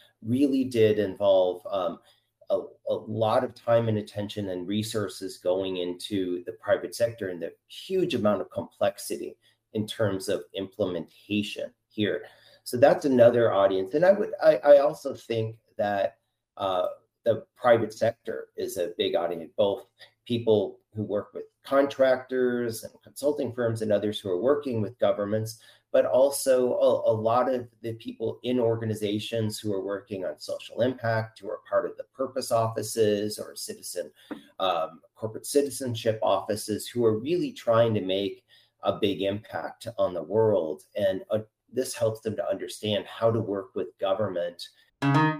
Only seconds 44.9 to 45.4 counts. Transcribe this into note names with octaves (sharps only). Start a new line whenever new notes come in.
C#3
D#3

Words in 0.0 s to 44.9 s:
really did involve um, a, a, lot of time and attention and resources going into the private sector and the huge amount of complexity in terms of implementation here. So that's another audience. And I would I, I also think that uh, the private sector is a big audience, both people who work with contractors and consulting firms and others who are working with governments, but also a, a, lot of the people in organizations who are working on social impact, who are part of the purpose offices or citizen um, corporate citizenship offices, who are really trying to make a big impact on the world. And uh, this helps them to understand how to work with government